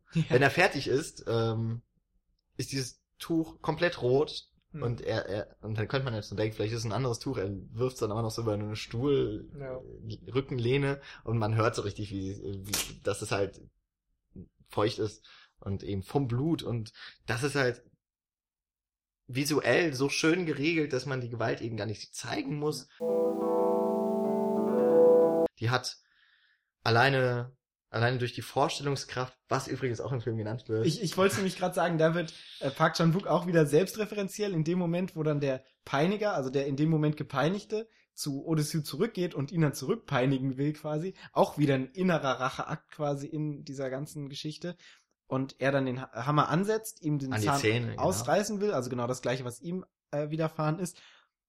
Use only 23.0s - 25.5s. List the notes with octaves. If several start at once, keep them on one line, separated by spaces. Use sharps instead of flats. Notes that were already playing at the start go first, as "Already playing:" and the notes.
Already playing: E3 A3
G3
B3
A3
G3
D3
A2
B2
D3
E3
G3
E3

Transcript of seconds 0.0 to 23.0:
Ja. Wenn er fertig ist, ähm, ist dieses Tuch komplett rot Hm. und er, er und dann könnte man jetzt so denken, vielleicht ist es ein anderes Tuch, er wirft es dann aber noch so über eine Stuhl Ja. äh, Rückenlehne und man hört so richtig, wie, wie dass es halt feucht ist und eben vom Blut und das ist halt visuell so schön geregelt, dass man die Gewalt eben gar nicht zeigen muss.